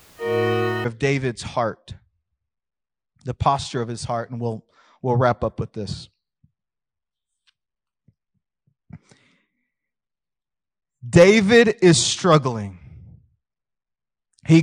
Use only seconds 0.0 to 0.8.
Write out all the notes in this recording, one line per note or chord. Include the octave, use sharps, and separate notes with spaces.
A2 F#4 A#4 D#5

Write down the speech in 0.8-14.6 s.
of David's heart, the posture of his heart, and we'll we'll wrap up with this. David is struggling. He